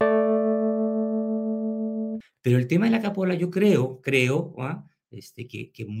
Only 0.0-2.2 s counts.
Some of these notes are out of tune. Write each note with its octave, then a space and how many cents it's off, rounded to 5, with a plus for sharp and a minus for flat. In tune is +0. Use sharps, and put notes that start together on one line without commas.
A3 +0 D5 +0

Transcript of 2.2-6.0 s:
Pero el tema de la capola, yo creo, creo, ¿ah? este, que,